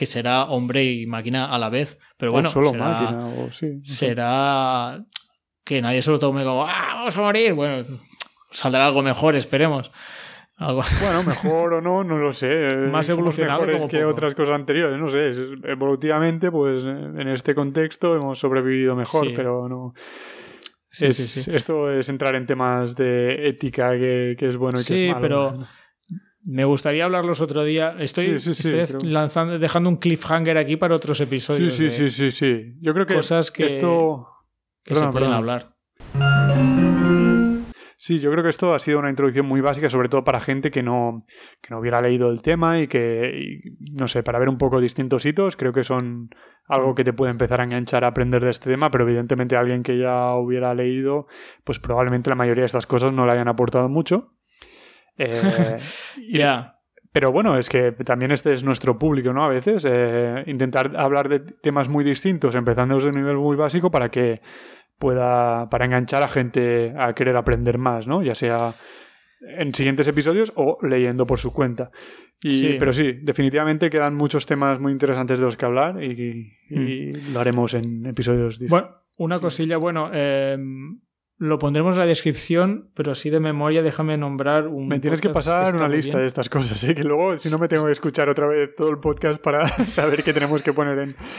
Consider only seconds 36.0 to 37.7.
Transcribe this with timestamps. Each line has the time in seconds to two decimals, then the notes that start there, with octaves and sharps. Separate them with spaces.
36.14 C#3
36.21 F5
36.35 G3
36.49 C#5
36.55 C4
36.77 F3 D#4
36.96 F3 D#4
37.04 F4
37.18 A#3